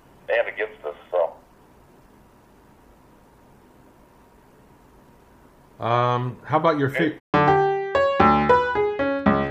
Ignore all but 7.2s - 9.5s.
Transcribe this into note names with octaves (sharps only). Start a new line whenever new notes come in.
D3
G4
C#5
D2
B4
G#4
C#4
C#2